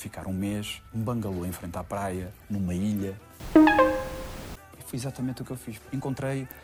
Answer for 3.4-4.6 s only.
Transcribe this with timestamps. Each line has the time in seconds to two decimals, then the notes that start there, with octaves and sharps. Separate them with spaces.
3.56 D#4
3.67 G#5
3.79 C5